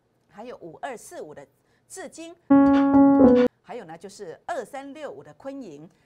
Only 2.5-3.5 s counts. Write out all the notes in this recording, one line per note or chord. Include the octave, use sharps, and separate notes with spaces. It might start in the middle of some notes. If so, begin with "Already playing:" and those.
Already playing: C#4
C#4
C4
B3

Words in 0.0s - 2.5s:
还有五二四五的至今，